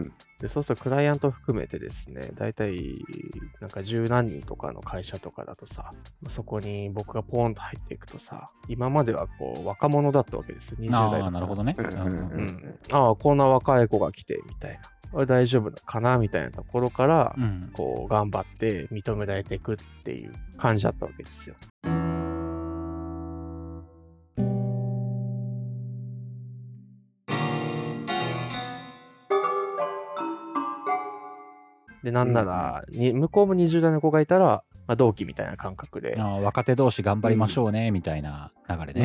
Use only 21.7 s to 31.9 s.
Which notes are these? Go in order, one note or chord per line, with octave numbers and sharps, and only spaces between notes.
E2 C#4
B2 G3
G2 A#2 D3 D#3 C#4 D#4
C#4 F4 G#4 F#5 G5
E2 B2
B3 C4
G4 G#4 D#5 G5 G#5 D#6
G#4 B4 D6
D5 F5 A5 C6
E4 A#5 E6
D4 A#5 C6 D6
G#4 F#5 G#5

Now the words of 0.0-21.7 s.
うんで、そうするとクライアント含めてですね、大体なんか十何人とかの会社とかだとさ、そこに僕がポーンと入っていくとさ、今まではこう若者だったわけですよ。20代だあなるほどね。うん。ああ、こんな若い子が来て、みたいな。あれ大丈夫かなみたいなところから、うん。こう、頑張って認められていくっていう感じだったわけですよ。